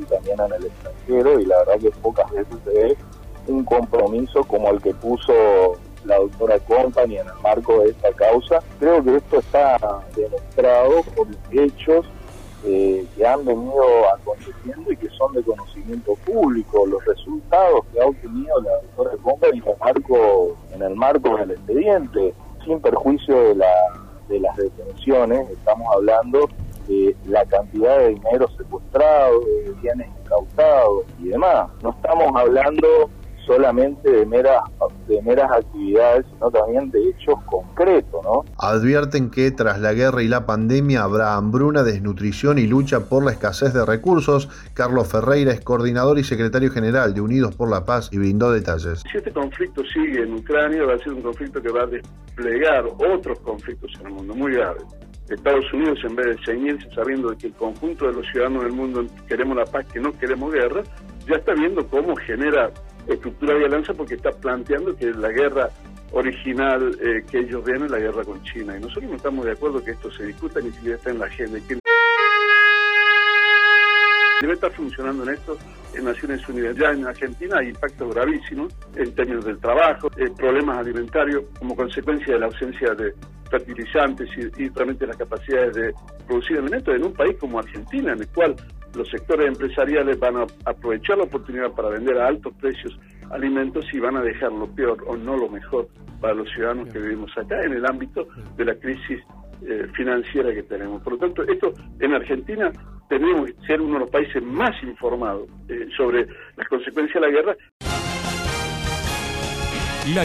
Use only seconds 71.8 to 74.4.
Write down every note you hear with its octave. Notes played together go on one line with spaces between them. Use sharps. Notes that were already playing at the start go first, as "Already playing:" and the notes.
A#4
G#4
G#4